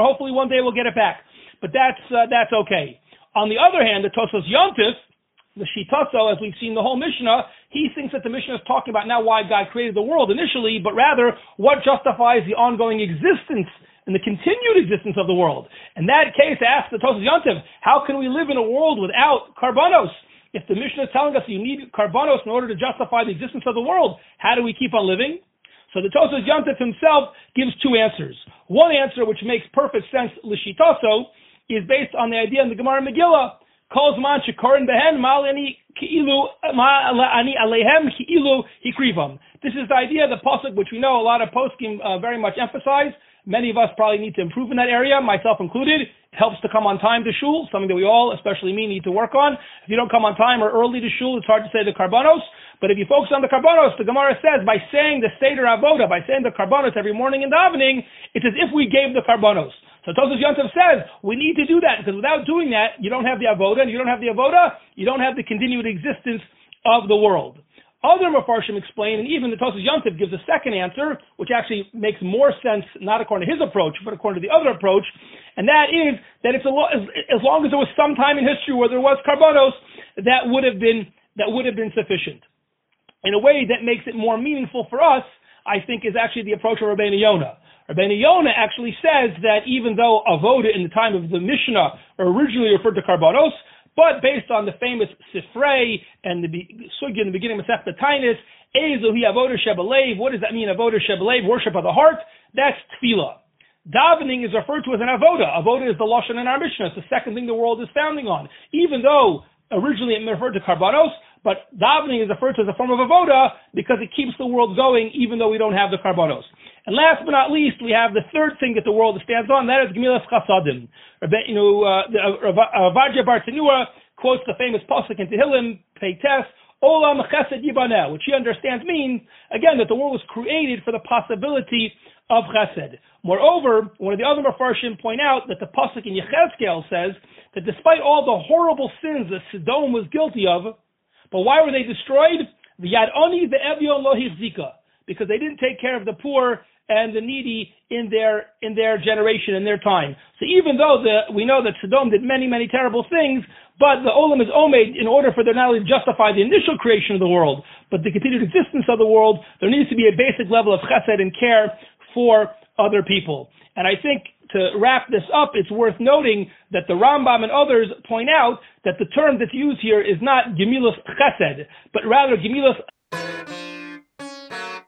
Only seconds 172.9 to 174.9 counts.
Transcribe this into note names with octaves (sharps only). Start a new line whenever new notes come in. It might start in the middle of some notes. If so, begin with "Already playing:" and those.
G#2 E3 B4
F3 D4
C#4
F#3 A3 A#3